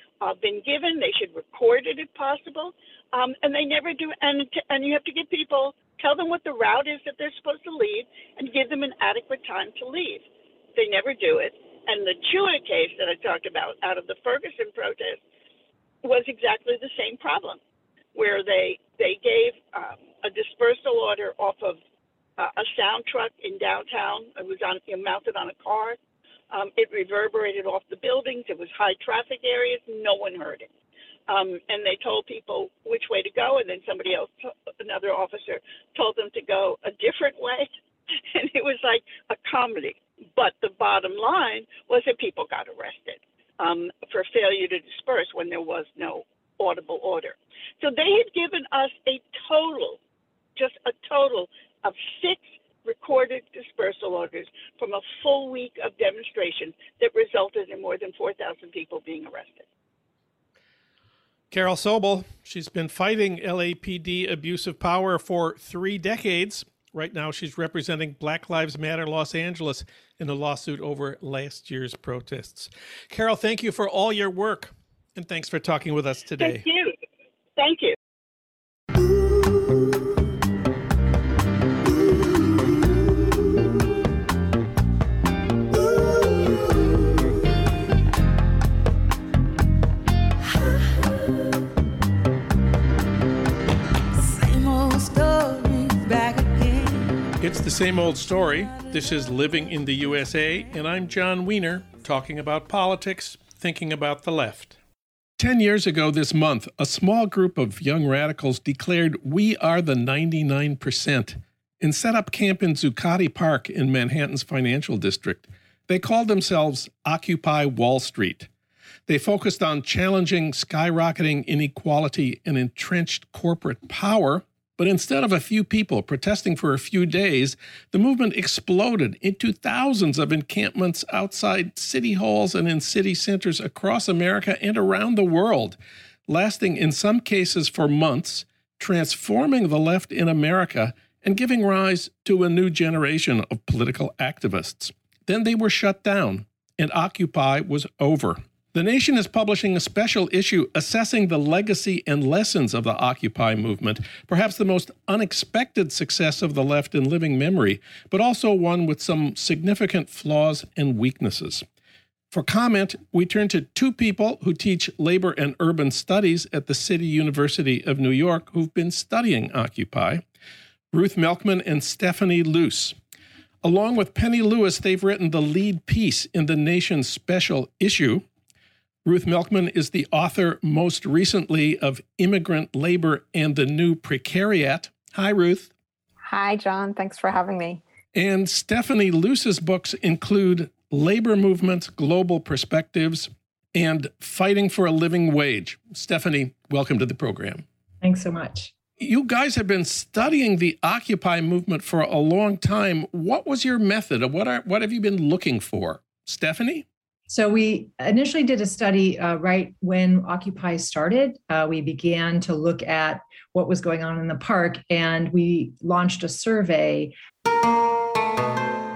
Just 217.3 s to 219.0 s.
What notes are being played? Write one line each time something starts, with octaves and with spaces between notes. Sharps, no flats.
A#4
A#3
A3
B2
C5